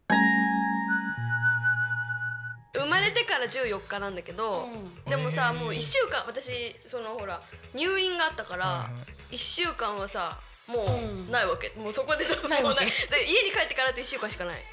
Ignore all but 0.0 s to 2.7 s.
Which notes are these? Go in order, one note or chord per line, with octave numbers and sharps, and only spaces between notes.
G3 A3 C#4 G#5 A#5
F#6
A#2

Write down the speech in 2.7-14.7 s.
生まれてから14日なんだけど、うん。でもさへーもう1週間私そのほら 入院があったからはいはい。1週間はさ もうないわけ、もうそこでもうない。で 家に帰ってからあと1週間しかない、